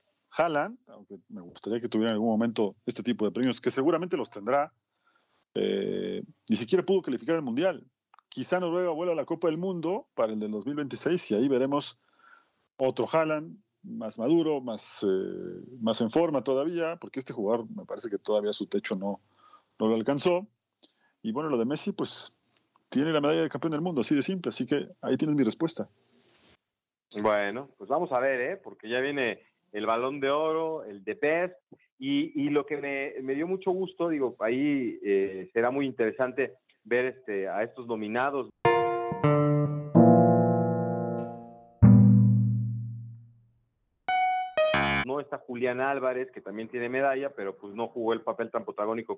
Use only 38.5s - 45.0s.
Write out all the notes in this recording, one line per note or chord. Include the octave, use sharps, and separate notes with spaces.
F4 A#4
D3
A#2 E3 F3
A#2 G3 A3 B3
F#5
D#5
C#2